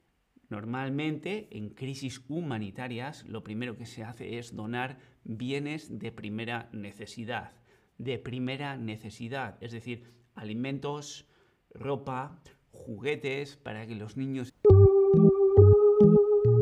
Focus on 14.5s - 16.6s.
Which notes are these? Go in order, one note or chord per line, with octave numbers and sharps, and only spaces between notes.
G#4
G2 G4
E3 G#3
G2 G#4
E3 G#3
A#2